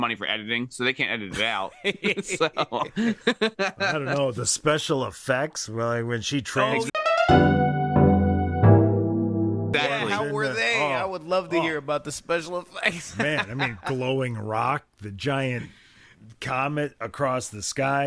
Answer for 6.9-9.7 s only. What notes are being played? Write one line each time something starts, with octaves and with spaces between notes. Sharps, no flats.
D#5
E5
F5
F2 D3 G3 B3 F#5
F2 D3 G3 B3
G#2 E3 G3 A#3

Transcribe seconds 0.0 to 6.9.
money for editing, so they can't edit it out. so I don't know the special effects. Well, like when she Oh, transforms.